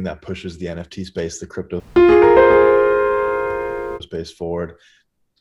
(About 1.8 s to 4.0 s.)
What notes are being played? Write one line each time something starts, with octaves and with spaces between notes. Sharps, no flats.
F4
G#4
A#4
C5
G#4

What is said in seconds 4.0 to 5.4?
space forward.